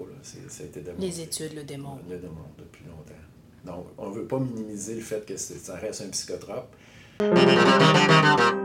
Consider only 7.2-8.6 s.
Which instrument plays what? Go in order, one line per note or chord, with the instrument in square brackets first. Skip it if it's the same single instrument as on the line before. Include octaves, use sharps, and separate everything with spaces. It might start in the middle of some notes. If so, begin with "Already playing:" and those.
Already playing: [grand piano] G#3
F3
[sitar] C3 [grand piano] G3
[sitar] C3
A#2
[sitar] C3 [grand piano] G3
[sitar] C3 D#3
D3 F3
C3 D#3
D3
A#2